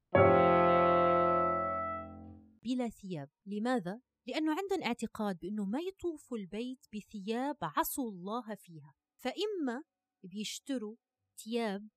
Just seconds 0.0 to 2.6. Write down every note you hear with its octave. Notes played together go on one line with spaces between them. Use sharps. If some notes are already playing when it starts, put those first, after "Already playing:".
F1 F3 G4 C#5 E5 F6